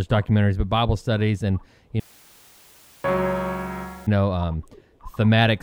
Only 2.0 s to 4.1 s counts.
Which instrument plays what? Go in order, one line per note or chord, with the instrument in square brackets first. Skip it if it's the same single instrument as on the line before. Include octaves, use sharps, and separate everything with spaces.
[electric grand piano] C#2 F#3 [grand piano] C#5